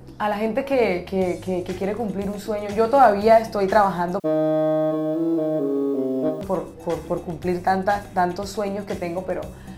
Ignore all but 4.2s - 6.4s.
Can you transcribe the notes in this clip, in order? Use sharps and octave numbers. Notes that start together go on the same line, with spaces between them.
D#3
D#3
E3
D#3
C#3
C3
D#3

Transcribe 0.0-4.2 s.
a la gente que, que- que- que quiere cumplir un sueño, yo todavía estoy trabajando